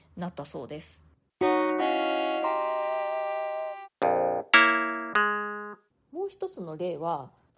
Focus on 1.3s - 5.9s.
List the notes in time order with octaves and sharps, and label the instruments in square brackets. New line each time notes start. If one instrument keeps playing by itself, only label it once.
[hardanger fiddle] D#4 [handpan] F#4 [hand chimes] C#5 B6 C#7
[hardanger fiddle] C#4 F5 [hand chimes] E4 F#5 B6 [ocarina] D#5
[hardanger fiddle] G4 [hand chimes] A#5 C6
[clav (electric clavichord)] A#1 F2
A#3 E4 C#5
G#3